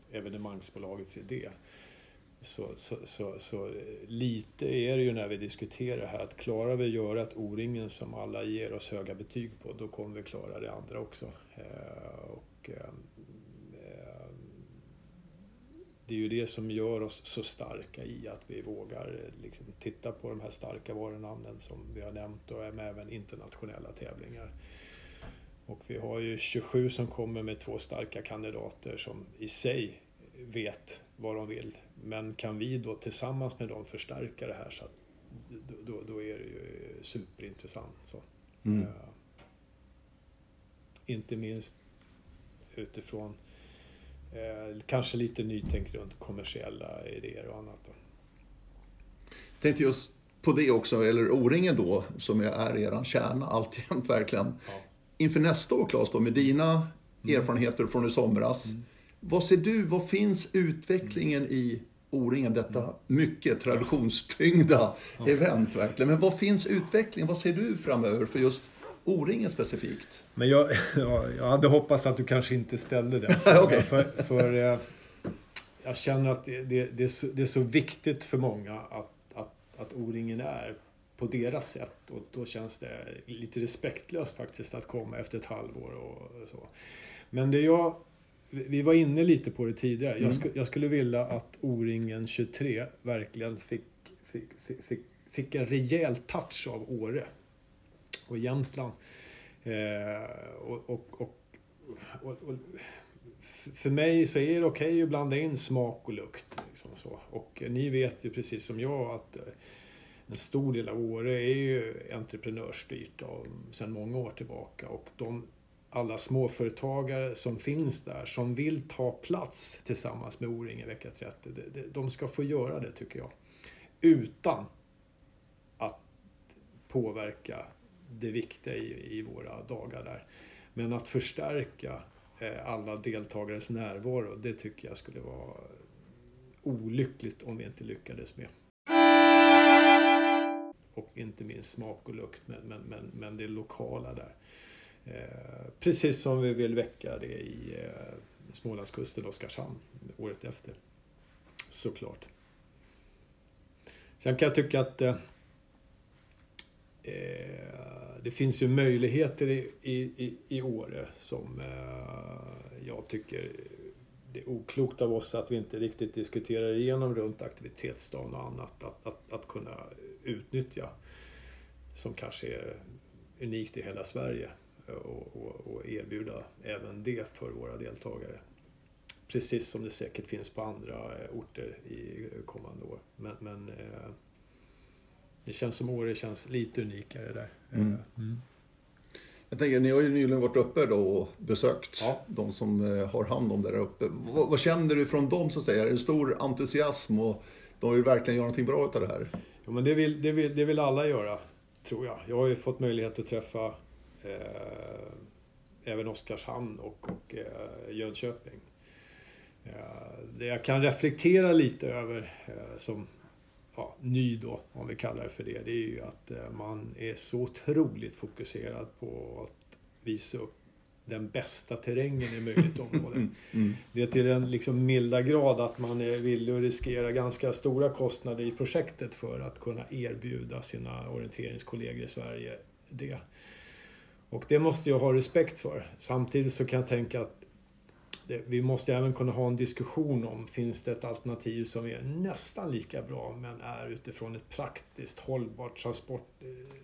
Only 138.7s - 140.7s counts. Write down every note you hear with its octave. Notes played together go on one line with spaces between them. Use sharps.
D4 E4 G5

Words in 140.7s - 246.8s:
Och inte minst smak och lukt, men, men, men, men det lokala där. Eh, precis som vi vill väcka det i eh, Smålandskusten och Oskarshamn året efter. Såklart. Sen kan jag tycka att eh, Eh, det finns ju möjligheter i, i, i Åre som eh, jag tycker det är oklokt av oss att vi inte riktigt diskuterar igenom runt aktivitetsdagen och annat att, att, att kunna utnyttja. Som kanske är unikt i hela Sverige och, och, och erbjuda även det för våra deltagare. Precis som det säkert finns på andra eh, orter i kommande år. Men, men det känns som Åre känns lite unikare där. Mm. Mm. Jag tänker, ni har ju nyligen varit uppe då och besökt ja. de som eh, har hand om det där uppe. Vad, vad, känner du från dem så att säga? Är det stor entusiasm och de vill verkligen göra någonting bra av det här? Ja, men det vill, det, vill, det vill alla göra, tror jag. Jag har ju fått möjlighet att träffa eh, även Oskarshamn och, och eh, Jönköping. Eh, det jag kan reflektera lite över eh, som ja, ny då, om vi kallar det för det, det är ju att eh, man är så otroligt fokuserad på att visa upp den bästa terrängen i möjligt område. Mm, mm. Det är till den liksom milda grad att man är villig att riskera ganska stora kostnader i projektet för att kunna erbjuda sina orienteringskollegor i Sverige det. Och det måste jag ha respekt för. Samtidigt så kan jag tänka att det, vi måste även kunna ha en diskussion om, finns det ett alternativ som är nästan lika bra men är utifrån ett praktiskt hållbart transport eh,